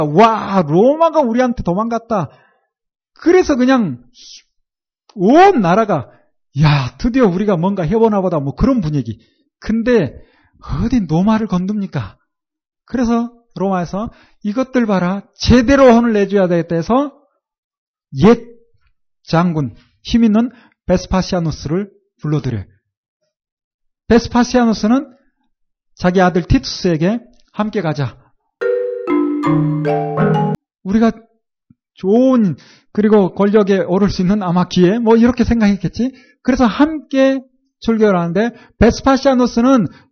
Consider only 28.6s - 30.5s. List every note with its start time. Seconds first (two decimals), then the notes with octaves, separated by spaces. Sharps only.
28.61 G4 A#4 B4
29.07 D4 F4
29.43 D#3 D4 E4 B5 D6
29.85 A4 D5 F5 G5
30.17 D#3 E3 G3 A#3 G#4 A#4
30.34 G#5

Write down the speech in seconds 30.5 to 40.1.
우리가 좋은 그리고 권력에 오를 수 있는 아마 기회 뭐 이렇게 생각했겠지. 그래서 함께 출교를 하는데 베스파시아누스는